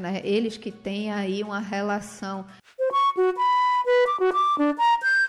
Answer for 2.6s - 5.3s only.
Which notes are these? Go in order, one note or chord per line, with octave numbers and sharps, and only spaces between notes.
C5
C#6
F#4
B5
B4
D6
F#4
D6
D4
A#5
G6